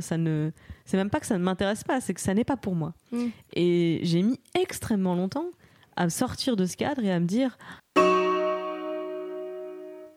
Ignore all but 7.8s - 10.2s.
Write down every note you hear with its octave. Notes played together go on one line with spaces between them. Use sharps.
F#3 D#4 C#6 E7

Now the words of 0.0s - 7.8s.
ça ne, c'est même pas que ça ne m'intéresse pas, c'est que ça n'est pas pour moi. Mm. Et j'ai mis extrêmement longtemps à me sortir de ce cadre et à me dire,